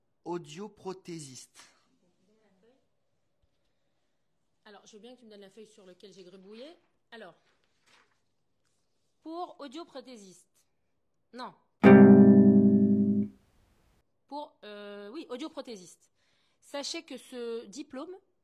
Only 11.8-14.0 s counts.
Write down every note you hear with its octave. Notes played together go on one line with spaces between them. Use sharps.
G#2 C3 G3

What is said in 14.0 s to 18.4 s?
pour euh, oui, audioprothésiste. Sachez que ce diplôme